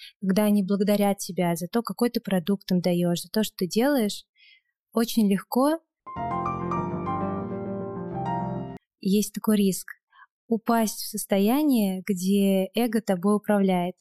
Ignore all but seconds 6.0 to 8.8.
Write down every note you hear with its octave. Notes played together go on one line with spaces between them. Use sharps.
C6
F1 F5 A#5
F3 G5 C6
F1 D6
F3 C6
G1 A#5 D6
G1
G2 G5 C6
G3
A#2
G3
G3
G3
F3
C2 G5
F3 F5 A#5
C2
C3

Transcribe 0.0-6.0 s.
когда они благодарят тебя за то, какой ты продукт им даешь, за то, что ты делаешь, очень легко,